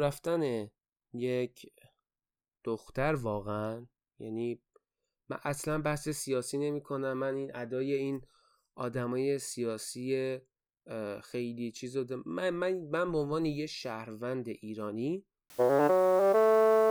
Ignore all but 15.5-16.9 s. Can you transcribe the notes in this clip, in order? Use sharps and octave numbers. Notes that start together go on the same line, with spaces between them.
B2
C#3
D3
F#3
G3
A3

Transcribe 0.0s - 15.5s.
رفتن یک دختر واقعا یعنی من اصلا بحث سیاسی نمی کنم من این ادای این آدمای سیاسی خیلی چیز رو من, من, من به عنوان یه شهروند ایرانی